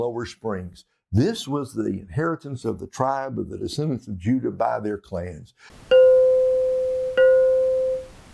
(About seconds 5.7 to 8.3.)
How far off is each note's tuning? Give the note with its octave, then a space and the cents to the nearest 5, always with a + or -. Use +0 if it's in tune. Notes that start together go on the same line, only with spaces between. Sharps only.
C5 -30
C5 -15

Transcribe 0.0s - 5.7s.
lower springs. This was the inheritance of the tribe of the descendants of Judah by their clans.